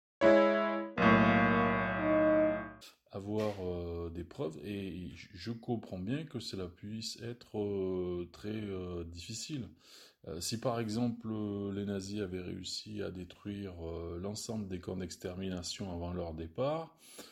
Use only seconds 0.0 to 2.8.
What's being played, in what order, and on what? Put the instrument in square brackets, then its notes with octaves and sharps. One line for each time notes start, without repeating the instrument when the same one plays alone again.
[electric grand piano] G#3 E4 C#5
[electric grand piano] B1 A2 [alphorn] A#3
[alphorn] D#4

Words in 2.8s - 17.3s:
avoir des preuves, et je comprends bien que cela puisse être très difficile. si par exemple les nazis avaient réussi à détruire l'ensemble des camps d'extermination avant leur départ,